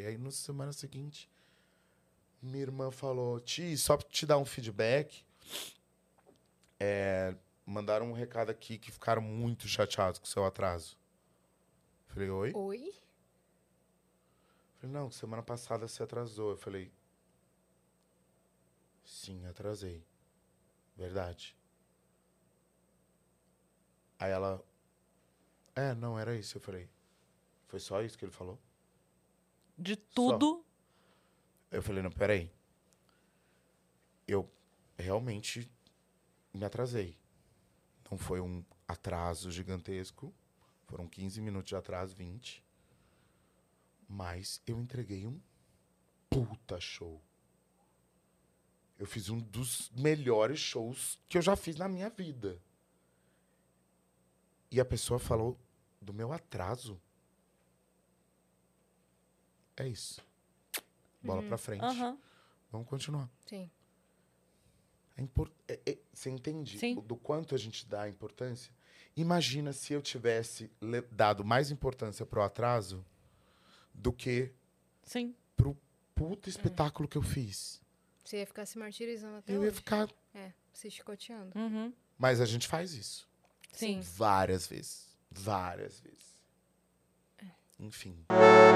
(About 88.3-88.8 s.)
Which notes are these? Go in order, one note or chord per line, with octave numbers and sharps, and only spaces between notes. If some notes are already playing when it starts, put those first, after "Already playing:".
Already playing: A2 F#3
A4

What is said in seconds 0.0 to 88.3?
Aí, na semana seguinte, minha irmã falou: Ti, só pra te dar um feedback, é, mandaram um recado aqui que ficaram muito chateados com o seu atraso. Falei: Oi? Oi? Falei, não, semana passada você atrasou. Eu falei, sim, atrasei. Verdade. Aí ela, é, não, era isso. Eu falei, foi só isso que ele falou? De tudo. Eu falei, não, peraí. Eu realmente me atrasei. Não foi um atraso gigantesco. Foram 15 minutos de atraso, 20. Mas eu entreguei um puta show. Eu fiz um dos melhores shows que eu já fiz na minha vida. E a pessoa falou do meu atraso. É isso. Bola pra frente. Aham. Vamos continuar. Sim. É impor- é- é- você entende Sim. do quanto a gente dá importância? Imagina se eu tivesse dado mais importância pro atraso do que Sim. pro puto espetáculo que eu fiz. Você ia ficar se martirizando até Eu ia hoje. ficar. É, se chicoteando. Uhum. Mas a gente faz isso. Sim. Várias vezes. Várias vezes. Enfim.